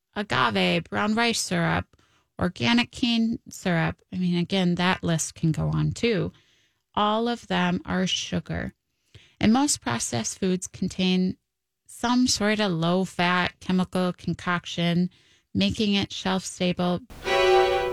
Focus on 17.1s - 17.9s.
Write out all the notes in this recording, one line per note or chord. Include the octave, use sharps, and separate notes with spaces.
F#4 G4 B4 C#5 E5 G5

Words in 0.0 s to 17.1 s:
agave, brown rice syrup, organic cane syrup. I mean, again, that list can go on too. All of them are sugar. And most processed foods contain some sort of low fat chemical concoction, making it shelf stable.